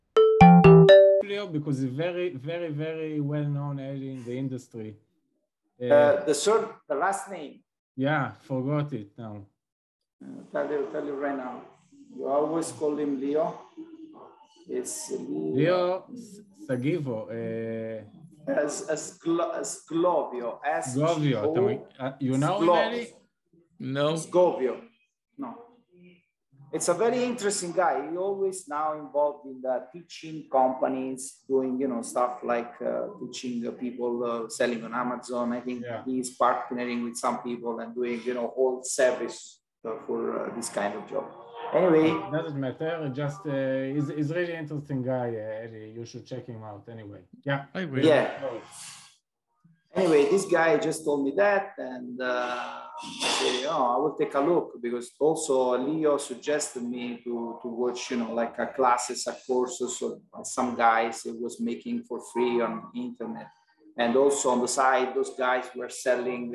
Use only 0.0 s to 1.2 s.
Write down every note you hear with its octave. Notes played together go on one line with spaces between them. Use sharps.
A4
F3 G5
E3 G4
D5